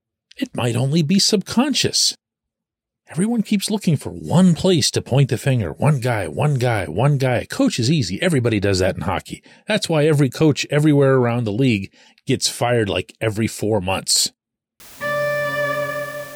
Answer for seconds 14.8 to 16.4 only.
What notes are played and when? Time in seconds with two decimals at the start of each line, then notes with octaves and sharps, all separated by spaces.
15.00 C#3 D5